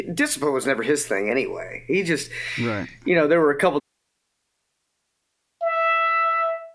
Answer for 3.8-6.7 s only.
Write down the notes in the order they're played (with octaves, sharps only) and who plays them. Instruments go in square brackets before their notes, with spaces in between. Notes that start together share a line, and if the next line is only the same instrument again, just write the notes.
[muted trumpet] E5